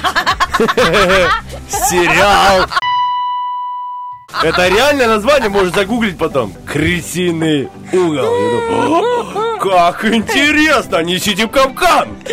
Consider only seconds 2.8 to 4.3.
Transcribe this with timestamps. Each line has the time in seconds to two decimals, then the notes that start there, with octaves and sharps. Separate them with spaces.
2.82 B5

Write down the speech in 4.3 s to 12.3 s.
Это реальное название, можешь загуглить потом. Крысиный угол. Я думаю, «О, Как интересно, несите в капкан.